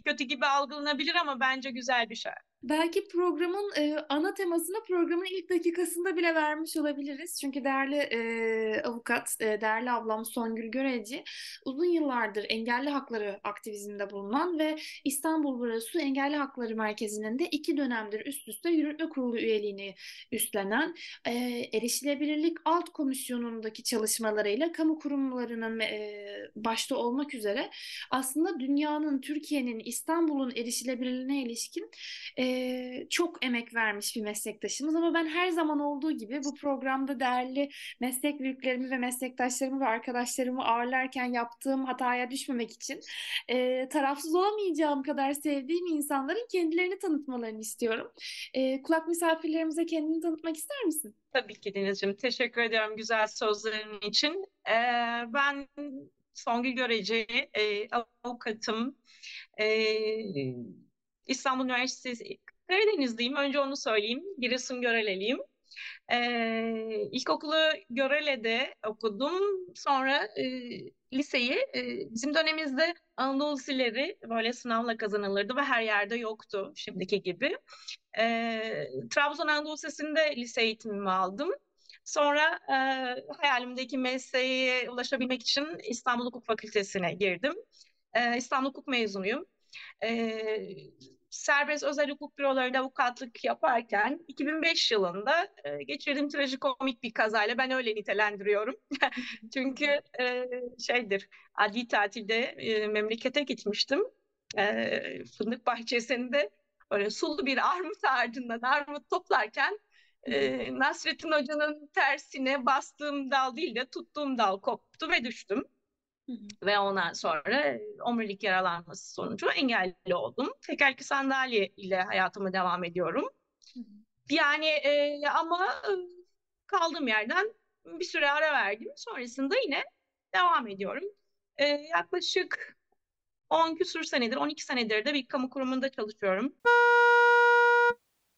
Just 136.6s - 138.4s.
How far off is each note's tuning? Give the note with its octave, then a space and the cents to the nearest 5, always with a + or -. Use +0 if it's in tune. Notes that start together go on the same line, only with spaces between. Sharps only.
A#4 +45